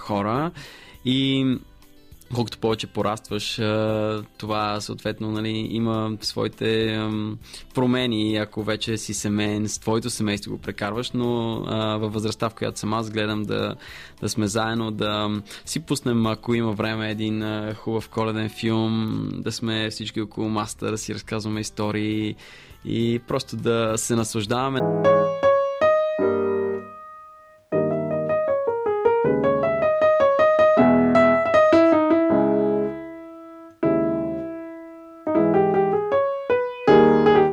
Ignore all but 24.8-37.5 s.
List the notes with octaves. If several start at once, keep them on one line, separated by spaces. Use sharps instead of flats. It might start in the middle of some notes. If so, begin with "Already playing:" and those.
Already playing: G#2 E3 G#3
C#5
C#5
D#5
G2 G3 A#3
G2 D#3 G3 A#3 D#5
E5
D#5
D#5
C#5
A#4
G#4
A#4
D#2 C#3 G#3 B4
C#5
E5
D#5
D#5
C#5
D#5
D#5
E2 B2 G#3 E5
E5
E5
D#5
E4
D#4
E4
C#2 C#3 G#3
D#2 C#3 G#3 E4
D#4
G#2 E3 G#3 E4
G4
G4
G#4
C#5
B4
D#2 D#3 G3 A#3 G#4
G#4
G4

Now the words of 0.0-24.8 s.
хора. И колкото повече порастваш, това съответно нали, има своите промени, ако вече си семейен, с твоето семейство го прекарваш, но във възрастта, в която съм аз, гледам да, да сме заедно, да си пуснем, ако има време, един хубав коледен филм, да сме всички около маста, да си разказваме истории и просто да се наслаждаваме